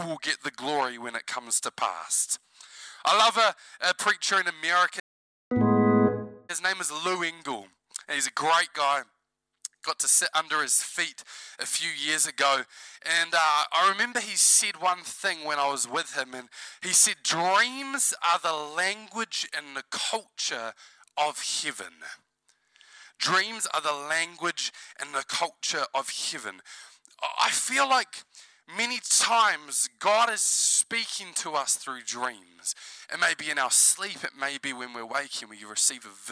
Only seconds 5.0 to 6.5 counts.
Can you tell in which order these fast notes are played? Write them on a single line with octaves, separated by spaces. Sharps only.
B3 A2 G#3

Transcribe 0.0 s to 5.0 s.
will get the glory when it comes to pass. I love a, a preacher in America.